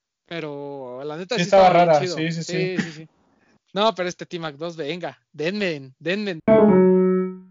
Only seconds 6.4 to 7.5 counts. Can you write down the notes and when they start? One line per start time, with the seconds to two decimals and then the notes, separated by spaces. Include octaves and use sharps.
6.48 A3
6.58 G#3
6.68 F#3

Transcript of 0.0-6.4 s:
pero la neta sí, estaba, rara, sí, sí, sí. No, pero este T-Mac 2, venga, denme, denme.